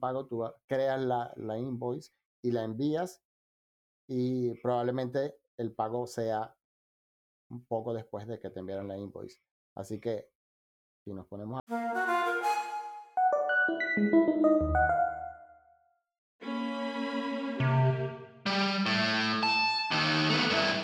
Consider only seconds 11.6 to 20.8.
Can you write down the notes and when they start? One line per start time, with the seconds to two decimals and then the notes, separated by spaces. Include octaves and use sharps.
11.69 A#3
11.94 F#4
12.06 F4
12.25 A#4
12.42 G#5
13.17 F#5
13.33 D5
13.49 F#6
13.68 E4
13.80 B6
13.97 G#3
14.13 E4
14.28 D#4
14.44 D#5
14.61 D#2
14.75 F#5
14.89 F5
16.42 A#3 C#4 B5
17.60 C3 A#3 G4
18.46 G3
18.86 A2
19.43 A5
19.91 D#2 D#3
20.30 A3 B3
20.50 G2 E4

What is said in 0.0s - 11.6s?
pago, tú creas la, la invoice y la envías y probablemente el pago sea un poco después de que te enviaron la invoice. Así que si nos ponemos